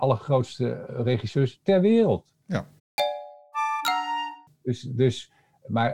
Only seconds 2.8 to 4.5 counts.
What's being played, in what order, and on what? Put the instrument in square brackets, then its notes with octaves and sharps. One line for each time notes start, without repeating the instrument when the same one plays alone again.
[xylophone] D5 F#5 G#5
[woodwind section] A5 D6
[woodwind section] D4 A#5 [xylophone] F#5 E6 F6